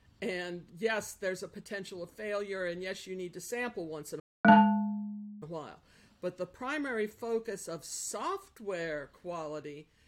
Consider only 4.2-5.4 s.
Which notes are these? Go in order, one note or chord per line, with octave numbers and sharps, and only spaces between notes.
G#3 A5